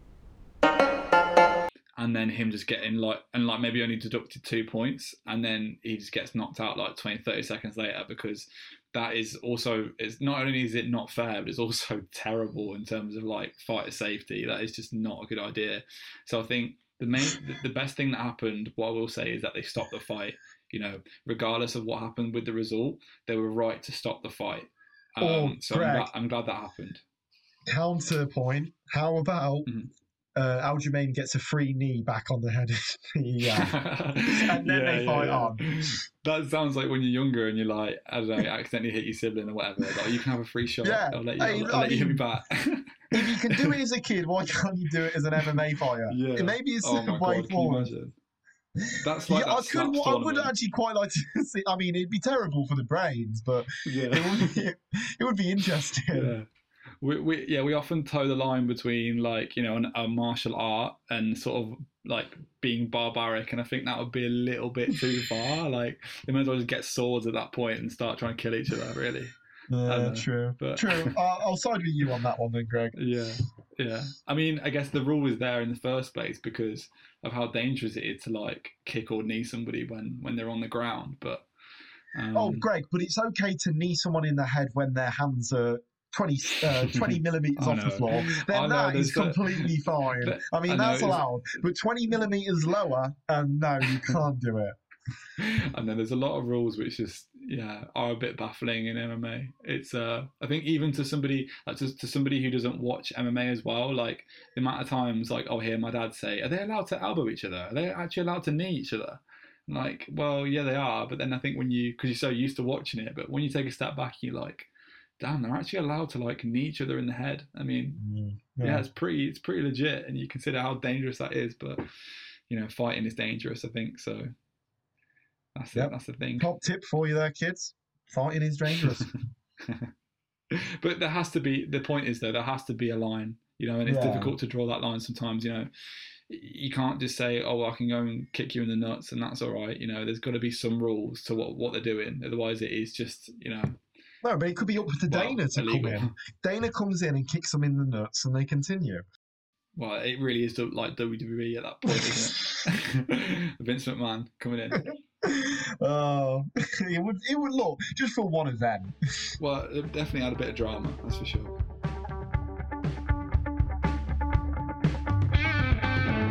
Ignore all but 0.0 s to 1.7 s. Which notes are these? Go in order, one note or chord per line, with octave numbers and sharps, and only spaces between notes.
D#3 D#4
C#4
F3 F4
F3 F4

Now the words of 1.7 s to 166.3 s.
and then him just getting like and like maybe only deducted two points and then he just gets knocked out like 20 30 seconds later because that is also it's not only is it not fair but it's also terrible in terms of like fighter safety. That is just not a good idea. So i think the main the best thing that happened what i will say is that they stopped the fight. You know regardless of what happened with the result they were right to stop the fight. Um, Oh, so I'm glad, I'm glad that happened. Counterpoint. How about Mhm. Uh, Aljamain gets a free knee back on the head of the. Uh, and then they fight on. That sounds like when you're younger and you're like, I don't know, accidentally hit your sibling or whatever. Like, you can have a free shot. Yeah. I'll let you, I let you hit me back. if you can do it as a kid, why can't you do it as an MMA fighter? Yeah. Maybe it's oh the way god, forward. That's like yeah, I could. I would actually quite like to see. I mean, it'd be terrible for the brains, but Yeah. it would be, it would be interesting. We, we yeah we often toe the line between like you know an, a martial art and sort of like being barbaric and I think that would be a little bit too far like they might as well just get swords at that point and start trying to kill each other really Yeah, true. but- True. I'll, I'll side with you on that one then, Greg. Yeah, yeah. I mean, I guess the rule is there in the first place because of how dangerous it is to like kick or knee somebody when when they're on the ground. But um, oh, Greg, but it's okay to knee someone in the head when their hands are 20, uh, 20 millimeters off the floor. Then know, that is there's a- completely fine. But- I mean, I know, that's it's- allowed. But 20 millimeters lower, and no, you can't do it. and then there's a lot of rules which just yeah are a bit baffling in MMA. It's uh I think even to somebody like to, to somebody who doesn't watch MMA as well, like the amount of times like I'll hear my dad say, "Are they allowed to elbow each other? Are they actually allowed to knee each other?" I'm like, well, yeah, they are. But then I think when you because you're so used to watching it, but when you take a step back, you're like, damn, they're actually allowed to like knee each other in the head. I mean, mm, yeah. it's pretty it's pretty legit and you consider how dangerous that is but you know fighting is dangerous i think so that's Yep. that's the thing Top tip for you there, kids. Fighting is dangerous. but there has to be the point is though there has to be a line you know and it's Yeah. difficult to draw that line sometimes you know you can't just say oh i can go and kick you in the nuts and that's all right you know there's got to be some rules to what what they're doing otherwise it is just you know no, but it could be up to well, Dana to illegal. come in. Dana comes in and kicks them in the nuts, and they continue. well it really is like wwe at that point isn't it vince mcmahon coming in Oh, it would it would look just for one event. Well, it definitely had a bit of drama, that's for sure.